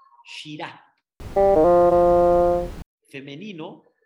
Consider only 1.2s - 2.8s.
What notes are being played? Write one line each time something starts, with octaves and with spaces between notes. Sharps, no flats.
G3
D#3
F3
F3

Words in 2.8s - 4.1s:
Femenino,